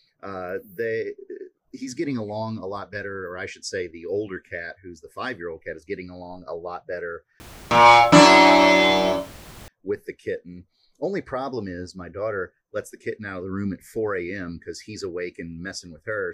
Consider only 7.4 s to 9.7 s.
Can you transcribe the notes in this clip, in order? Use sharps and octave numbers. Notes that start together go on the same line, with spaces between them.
A#2
F#2 D4 E4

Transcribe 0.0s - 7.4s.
Uh, they, he's getting along a lot better, or I should say, the older cat, who's the five year old cat, is getting along a lot better